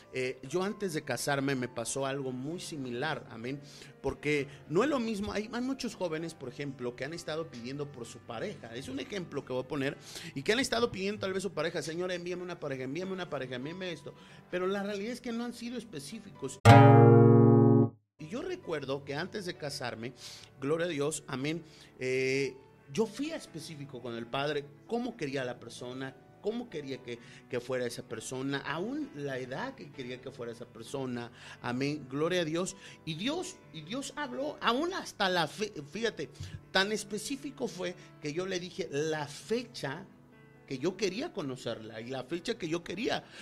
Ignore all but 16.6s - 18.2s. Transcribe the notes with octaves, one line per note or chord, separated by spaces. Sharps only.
A#2 C#3